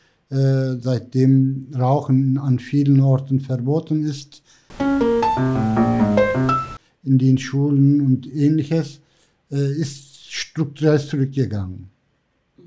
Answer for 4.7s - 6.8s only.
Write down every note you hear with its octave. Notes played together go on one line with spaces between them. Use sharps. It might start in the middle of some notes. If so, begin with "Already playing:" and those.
C#4
A#3
A5
C3
A2
A#1
G#2
C5
C3
E6